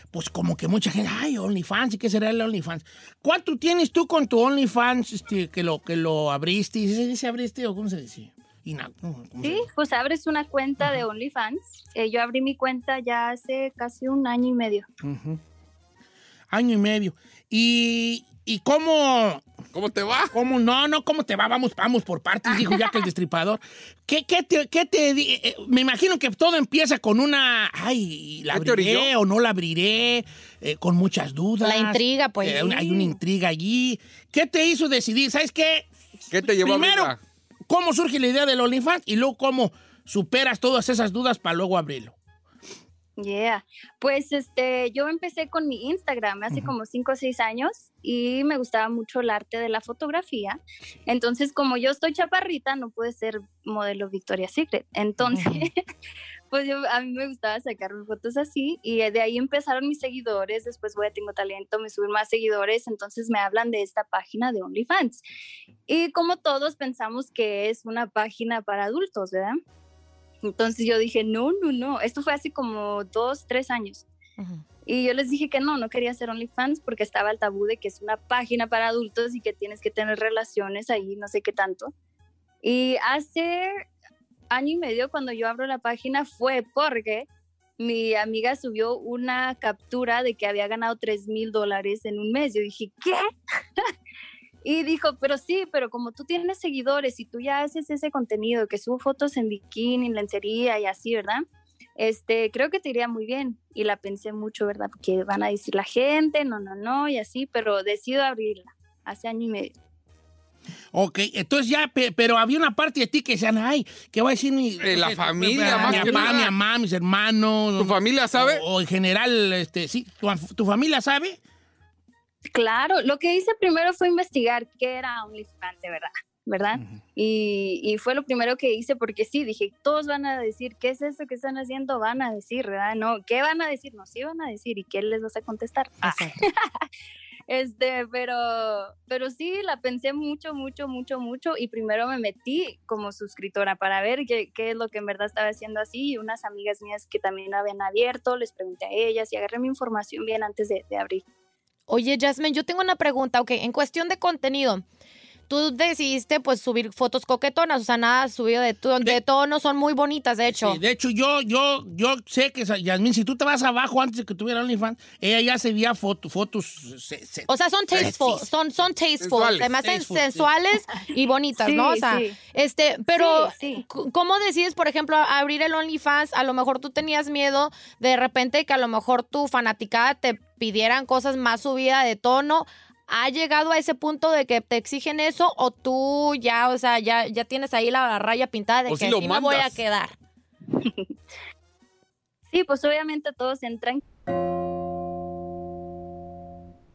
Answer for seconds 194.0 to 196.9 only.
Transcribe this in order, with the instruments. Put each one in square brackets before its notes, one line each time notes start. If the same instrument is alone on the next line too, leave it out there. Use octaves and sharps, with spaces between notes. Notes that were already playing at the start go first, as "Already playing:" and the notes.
[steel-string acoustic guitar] F2 F4 [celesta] C#5 F5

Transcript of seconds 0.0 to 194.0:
pues como que mucha gente, ay, OnlyFans, ¿y qué será el OnlyFans? ¿Cuánto tienes tú con tu OnlyFans este, que, lo, que lo abriste? ¿Se dice abriste o cómo se dice? Y na- ¿cómo se Sí, pues abres una cuenta de OnlyFans. Eh, yo abrí mi cuenta ya hace casi un año y medio. Año y medio. ¿Y, y cómo, ¿Cómo te va? cómo no, no, cómo te va? Vamos, vamos por partes, dijo ya que el destripador. ¿Qué, qué te, qué te di- eh, me imagino que todo empieza con una, ay, la ¿Qué te abriré o no la abriré, eh, con muchas dudas. La intriga, pues. Eh, hay una intriga allí. ¿Qué te hizo decidir? ¿Sabes qué? ¿Qué te llevó Primero, a? ¿cómo surge la idea del OnlyFans? Y luego, ¿cómo superas todas esas dudas para luego abrirlo? Yeah. Pues este, yo empecé con mi Instagram hace como 5 o 6 años y me gustaba mucho el arte de la fotografía. Entonces, como yo estoy chaparrita, no pude ser modelo Victoria's Secret. Entonces, pues yo, a mí me gustaba sacarme fotos así y de ahí empezaron mis seguidores. Después voy a Tengo Talento, me suben más seguidores. Entonces me hablan de esta página de OnlyFans. Y como todos pensamos que es una página para adultos, ¿verdad? Entonces yo dije, no, no, no. Esto fue hace como dos, tres años. Ujú. Y yo les dije que no, no quería hacer OnlyFans porque estaba el tabú de que es una página para adultos y que tienes que tener relaciones ahí, no sé qué tanto. Y hace año y medio cuando yo abro la página fue porque mi amiga subió una captura de que había ganado 3 mil dólares en un mes. Yo dije, ¿qué? y dijo, pero sí, pero como tú tienes seguidores y tú ya haces ese contenido, que subo fotos en bikini, en lencería y así, ¿verdad? Este, creo que te iría muy bien. Y la pensé mucho, ¿verdad? Porque van a decir la gente, no, no, no, y así, pero decido abrirla hace año y medio. Ok, entonces ya, pe- pero había una parte de ti que decían, ay, ¿qué va a decir mi... Eh, la eh, familia, mi más que papá, mi mamá, mis hermanos. ¿Tu familia sabe? O, o en general, este, sí, ¿tu, tu familia sabe? Claro, lo que hice primero fue investigar qué era OnlyFans de verdad, ¿verdad? y, y fue lo primero que hice porque sí, dije, todos van a decir, ¿qué es eso que están haciendo? Van a decir, ¿verdad? No, ¿qué van a decir? No, sí van a decir, ¿y qué les vas a contestar? Ah. Este, pero, pero sí, la pensé mucho, mucho, mucho, mucho y primero me metí como suscriptora para ver qué, qué es lo que en verdad estaba haciendo así y unas amigas mías que también habían abierto, les pregunté a ellas y agarré mi información bien antes de, de abrir. Oye, Jasmine, yo tengo una pregunta. Ok, en cuestión de contenido, tú decidiste pues subir fotos coquetonas, o sea, nada subido de, tu- de tono, son muy bonitas, de hecho. Sí, de hecho, yo, yo, yo sé que, Yasmín, si tú te vas abajo antes de que tuviera OnlyFans, ella ya se veía foto, fotos... se- se- O sea, son tasteful, son, son tasteful, sí. sensuales y bonitas, Sí, ¿no? O sea, sí. este, pero Sí, sí. c- ¿cómo decides, por ejemplo, abrir el OnlyFans? A lo mejor tú tenías miedo de repente que a lo mejor tu fanaticada te pidieran cosas más subida de tono. ¿Ha llegado a ese punto de que te exigen eso o tú ya, o sea, ya, ya tienes ahí la raya pintada de O que si lo aquí me voy a quedar? Sí, pues obviamente todos entran